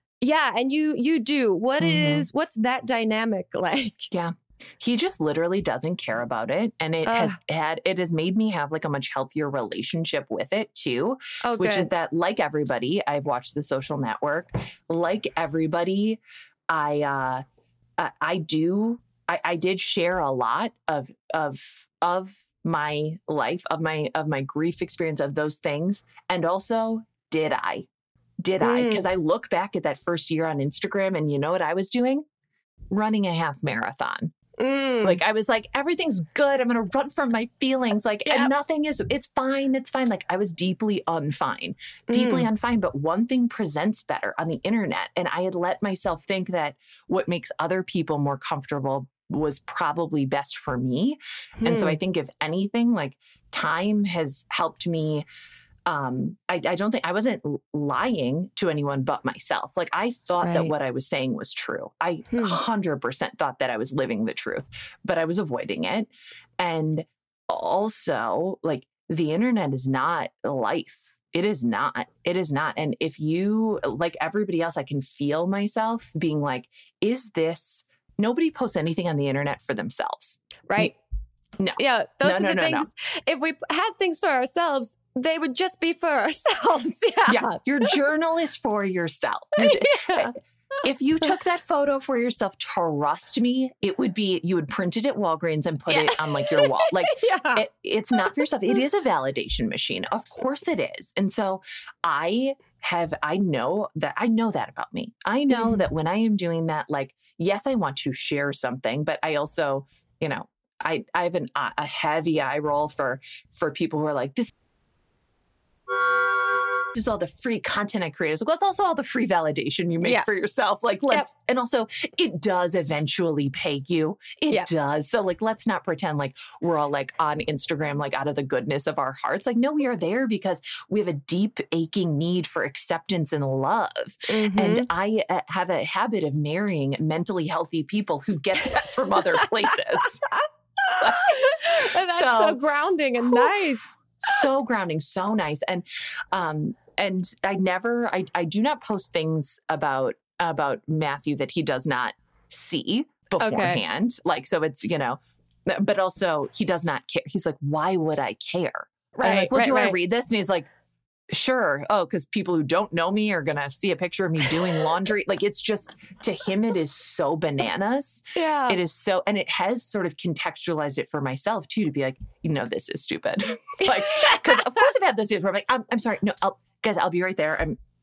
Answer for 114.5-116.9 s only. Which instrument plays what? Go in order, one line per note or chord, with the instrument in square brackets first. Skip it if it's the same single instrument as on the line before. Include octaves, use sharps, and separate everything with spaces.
[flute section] G4 B4 C#6 F6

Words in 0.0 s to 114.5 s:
Yeah, and you you do. What mm-hmm. is what's that dynamic like? Yeah. He just literally doesn't care about it. And it uh, has had, it has made me have like a much healthier relationship with it too. Oh, which good. is that, like everybody, I've watched the social network. Like everybody, I, uh, I do, I, I did share a lot of, of, of my life, of my, of my grief experience of those things. And also, did I? Did mm. I? Because I look back at that first year on Instagram and you know what I was doing? Running a half marathon. Mm. Like I was like, everything's good. I'm gonna run from my feelings. Like yep. nothing is it's fine, it's fine. Like I was deeply unfine. Deeply mm. unfine. But one thing presents better on the internet. And I had let myself think that what makes other people more comfortable was probably best for me. Mm. And so I hmm. think if anything, like time has helped me um, I, I, don't think I wasn't lying to anyone but myself. Like I thought right. that what I was saying was true. I hmm. 100% thought that I was living the truth, but I was avoiding it. And also, like the internet is not life. It is not. It is not. And if you, like everybody else, I can feel myself being like, is this, nobody posts anything on the internet for themselves. Right. No. Yeah, those no, are the no, things. If we had things for ourselves, they would just be for ourselves. Yeah. Yeah. You're journalist for yourself. yeah. If you took that photo for yourself, trust me, it would be you would print it at Walgreens and put yeah. it on like your wall. Like yeah. it, it's not for yourself. It is a validation machine. Of course it is. And so I have I know that I know that about me. I know mm. that when I am doing that, like, yes, I want to share something, but I also, you know, I, I have an, a heavy eye roll for for people who are like, this